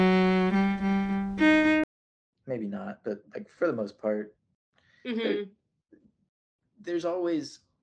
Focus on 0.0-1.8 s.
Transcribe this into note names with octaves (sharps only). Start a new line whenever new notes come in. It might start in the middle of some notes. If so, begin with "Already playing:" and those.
Already playing: F#3
G3
G3
D#4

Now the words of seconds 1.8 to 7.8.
maybe not but like for the most part Mm-hmm. there's always